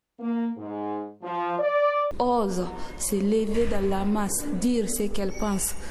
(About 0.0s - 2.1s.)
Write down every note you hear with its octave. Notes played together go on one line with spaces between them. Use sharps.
A#3
G#2
F3
D5